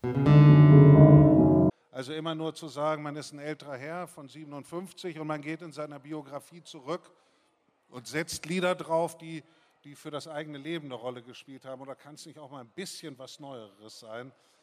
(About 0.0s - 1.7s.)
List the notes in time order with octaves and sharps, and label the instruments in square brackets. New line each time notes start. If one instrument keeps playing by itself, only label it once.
[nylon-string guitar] B2
C#3
[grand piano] G#1 [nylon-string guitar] D3
[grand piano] F#2
C#3
G#1
G#1
F#2